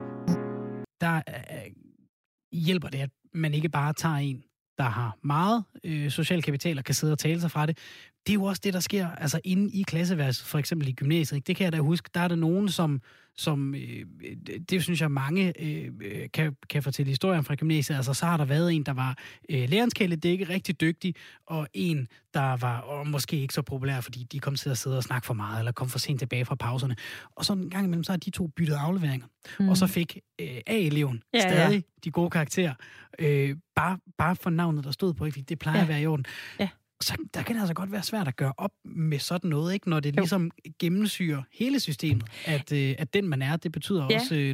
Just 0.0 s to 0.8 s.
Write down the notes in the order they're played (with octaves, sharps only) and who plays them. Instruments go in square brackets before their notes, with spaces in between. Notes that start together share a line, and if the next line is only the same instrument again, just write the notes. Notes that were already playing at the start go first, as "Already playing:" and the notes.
Already playing: [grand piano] B2 G#3 C#4 F4 G#4
[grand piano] B2 G#3 C#4 F4 G#4 [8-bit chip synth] F3